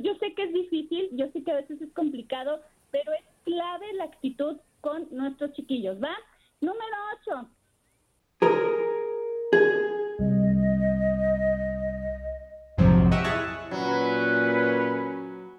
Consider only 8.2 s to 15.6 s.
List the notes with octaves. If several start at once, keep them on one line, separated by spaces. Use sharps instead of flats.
G#4 A#4
G#4
C2 D#5
A#1 F2 G#2 C3 F3 F#3
G4 D#5 E5 F#5 C#6 E6
E4 G#4 C#5 F#5 A5 C#6
A#2 F#3 C#4 B4